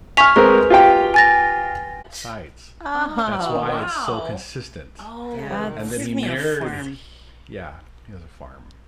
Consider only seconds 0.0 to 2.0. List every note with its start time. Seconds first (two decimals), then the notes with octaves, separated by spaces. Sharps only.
0.17 G#5 C#6 F6 B6 F7
0.36 G#3 C4 A#4 B4
0.70 F4 G4 G5
1.14 G#5 A6 A#6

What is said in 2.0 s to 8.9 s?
both sides. Uh-huh. That's why it's so consistent. Oh, Yeah. and then he me mirrored. farm. Yeah, he has a farm.